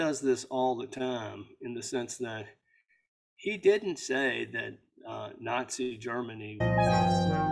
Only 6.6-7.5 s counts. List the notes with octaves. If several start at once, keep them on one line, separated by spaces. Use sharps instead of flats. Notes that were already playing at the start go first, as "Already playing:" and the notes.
Already playing: C2 A#2 F3 D#5
G#5
G#1 G2 F3 G5
G5
G#1 D#3